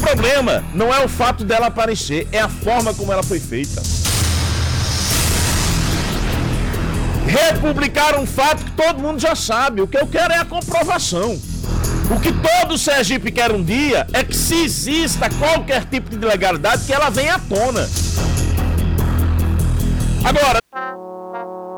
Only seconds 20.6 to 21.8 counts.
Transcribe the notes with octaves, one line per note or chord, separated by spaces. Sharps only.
A2 F#3 C4
A#3